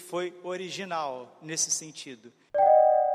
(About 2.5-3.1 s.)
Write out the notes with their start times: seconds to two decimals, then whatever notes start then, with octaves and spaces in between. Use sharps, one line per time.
2.54 D5
2.58 G5
2.62 F#5
2.66 D#5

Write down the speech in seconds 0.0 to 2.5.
foi original nesse sentido.